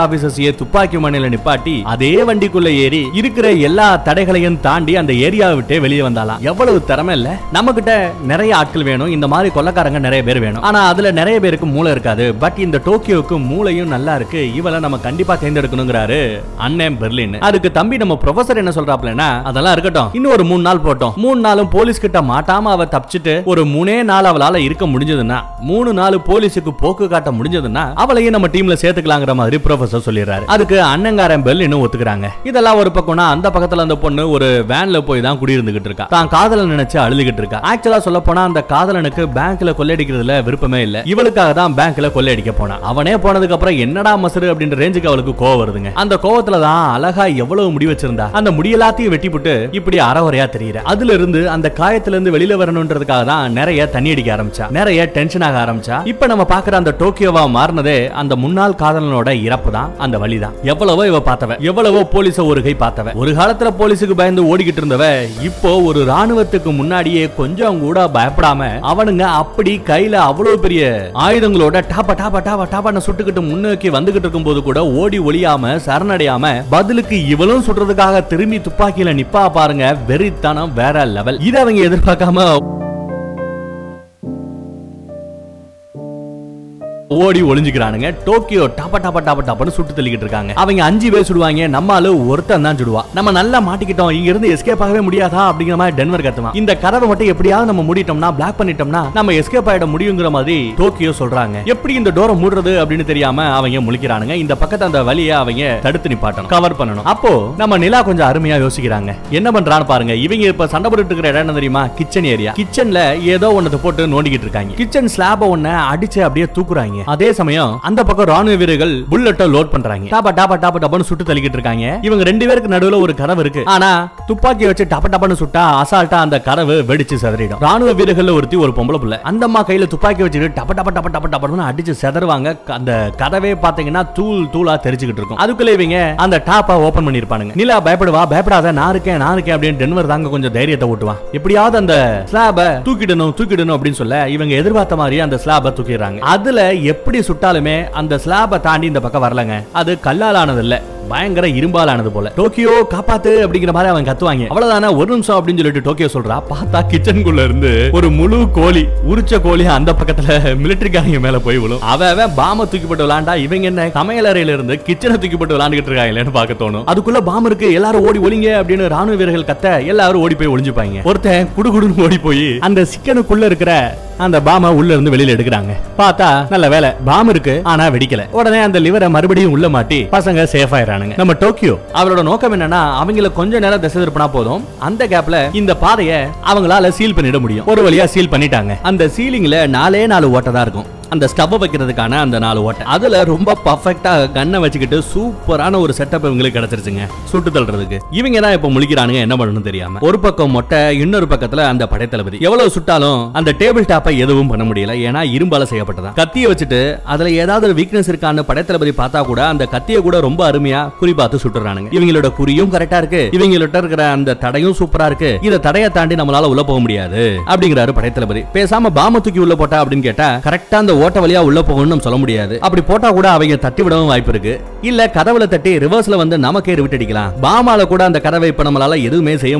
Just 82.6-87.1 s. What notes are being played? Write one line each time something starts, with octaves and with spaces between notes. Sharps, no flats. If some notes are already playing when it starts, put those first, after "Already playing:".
Already playing: F2 D3 F3 C4
D5
C5
C5
F2 D3 A3 C4
D5
D3 A3 D4
D#5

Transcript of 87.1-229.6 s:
ஓடி ஒளிஞ்சுக்கிறானுங்க. டோக்கியோ டப்ப டாப்பா டாப்பா டாப்பான்னு சுட்டு தள்ளிக்கிட்டு இருக்காங்க. அவங்க அஞ்சு பேர் சுடுவாங்க நம்மால ஒருத்தன் தான் சுடுவா நம்ம நல்லா மாட்டிக்கிட்டோம் இங்க இருந்து எஸ்கேப் ஆகவே முடியாதா அப்படிங்கிற மாதிரி டென்வர் கத்துவான். இந்த கதவை மட்டும் எப்படியாவது நம்ம மூடிட்டோம்னா பிளாக் பண்ணிட்டோம்னா நம்ம எஸ்கேப் ஆயிட முடியுங்கிற மாதிரி டோக்கியோ சொல்றாங்க. எப்படி இந்த டோரை மூடுறது அப்படின்னு தெரியாம அவங்க முழிக்கிறானுங்க. இந்த பக்கத்து அந்த வழியை அவங்க தடுத்து நிப்பாட்டணும் கவர் பண்ணணும். அப்போ நம்ம நிலா கொஞ்சம் அருமையா யோசிக்கிறாங்க. என்ன பண்றான்னு பாருங்க. இவங்க இப்ப சண்டை போட்டு இருக்கிற இடம் என்ன தெரியுமா? கிச்சன் ஏரியா கிச்சன்ல ஏதோ ஒன்னத போட்டு நோண்டிக்கிட்டு இருக்காங்க. கிச்சன் ஸ்லாப ஒன்ன அடிச்சு அப்படியே தூக்குறாங்க. அதே சமயம் அந்த பக்கம் ராணுவ வீரர்கள் புல்லட்டை லோட் பண்றாங்க. டாபா டாபா டாபா டாபான்னு சுட்டு தள்ளிக்கிட்டு இருக்காங்க. இவங்க ரெண்டு பேருக்கு நடுவுல ஒரு கதவு இருக்கு. ஆனா துப்பாக்கி வச்சு டப டப்பான்னு சுட்டா அசால்ட்டா அந்த கதவு வெடிச்சு செதறிடும். ராணுவ வீரர்கள் ஒருத்தி ஒரு பொம்பளை புள்ள. அந்த அம்மா கையில துப்பாக்கி வச்சுட்டு டப டப டப டப டப்பன்னு அடிச்சு செதறுவாங்க. அந்த கதவே பாத்தீங்கன்னா தூள் தூளா தெரிச்சுக்கிட்டு இருக்கும். அதுக்குள்ள இவங்க அந்த டாப்பா ஓபன் பண்ணிருப்பானுங்க நிலா பயப்படுவா பயப்படாத நான் இருக்கேன் நான் இருக்கேன் அப்படின்னு டென்வர் தாங்க கொஞ்சம் தைரியத்தை ஓட்டுவான் எப்படியாவது அந்த ஸ்லாப தூக்கி தூக்கிடணும் தூக்கிடணும் அப்படின்னு சொல்ல இவங்க எதிர்பார்த்த மாதிரி அந்த ஸ்லாபை தூக்கிடுறாங்க. அதுல எப்படி சுட்டாலுமே அந்த ஸ்லாபை தாண்டி இந்த பக்கம் வரலங்க. அது கல்லால் ஆனது பயங்கர இரும்பாலானது போல. டோக்கியோ காப்பாத்து அப்படிங்கிற மாதிரி அவன் கத்துவாங்க. அவ்வளவுதானே ஒரு நிமிஷம் அப்படின்னு சொல்லிட்டு டோக்கியோ சொல்றா. பார்த்தா கிச்சனுக்குள்ள இருந்து ஒரு முழு கோழி உரிச்ச கோழி அந்த பக்கத்துல மிலிட்டரிக்காரங்க மேல போய் விழும். அவன் பாம தூக்கிப்பட்டு விளாண்டா. இவங்க என்ன சமையலறையில இருந்து கிச்சனை தூக்கிப்பட்டு விளாண்டுகிட்டு இருக்காங்களேன்னு பார்க்க தோணும். அதுக்குள்ள பாம இருக்கு. எல்லாரும் ஓடி ஒளிங்க அப்படின்னு ராணுவ வீரர்கள் கத்த எல்லாரும் ஓடி போய் ஒளிஞ்சுப்பாங்க. ஒருத்தன் குடுகுடுன்னு ஓடி போய் அந்த சிக்கனுக்குள்ள இருக்கிற அந்த பாம உள்ள இருந்து வெளியில எடுக்கிறாங்க. பார்த்தா நல்ல வேலை பாம் இருக்கு ஆனா வெடிக்கல. உடனே அந்த லிவரை மறுபடியும் உள்ள மாட்டி பசங்க சேஃப் ஆயிரானுங்க நம்ம டோக்கியோ. அவரோட நோக்கம் என்னன்னா அவங்கள கொஞ்ச நேரம் திசை திருப்பினா போதும். அந்த கேப்ல இந்த பாதையை அவங்களால சீல் பண்ணிட முடியும். ஒரு வழியா சீல் பண்ணிட்டாங்க. அந்த சீலிங்ல நாலே நாலு ஓட்டதா இருக்கும். அந்த ஸ்டவ் வைக்கிறதுக்கான அந்த நாலு ஓட்டை. அதுல ரொம்ப பர்ஃபெக்டா கண்ணை வச்சுக்கிட்டு சூப்பரான ஒரு செட்டப் இவங்களுக்கு கிடைச்சிருச்சுங்க. சுட்டு தள்ளுறதுக்கு. இவங்க தான் இப்ப முழிக்கிறானுங்க என்ன பண்ணணும் தெரியாம. ஒரு பக்கம் மொட்டை இன்னொரு பக்கத்துல அந்த படைத்தளபதி. எவ்வளவு சுட்டாலும் அந்த டேபிள் டாப்பை எதுவும் பண்ண முடியல. ஏன்னா இரும்பால செய்யப்பட்டதா கத்தியை வச்சுட்டு அதுல ஏதாவது ஒரு வீக்னஸ் இருக்கான்னு படைத்தளபதி பார்த்தா கூட அந்த கத்தியை கூட ரொம்ப அருமையா குறி பார்த்து சுட்டுறானுங்க. இவங்களோட குறியும் கரெக்டா இருக்கு. இவங்கள்ட்ட இருக்கிற அந்த தடையும் சூப்பரா இருக்கு. இத தடையை தாண்டி நம்மளால உள்ள போக முடியாது. அப்படிங்கிறாரு படைத்தளபதி. பேசாம பாம தூக்கி உள்ள போட்டா அப்படின்னு கேட்டா கரெக்டா அந்த ஓட்ட வழியா உள்ள போகணும்னு நம்ம சொல்ல முடியாது. அப்படி போட்டா கூட அவங்க தட்டி விடவும் வாய்ப்பு இருக்கு. இல்ல கதவுல தட்டி ரிவர்ஸ்ல வந்து நமக்கே ரிவிட்டடிக்கலாம் பாமால கூட அந்த கதவை இப்ப நம்மளால எதுவுமே செய்ய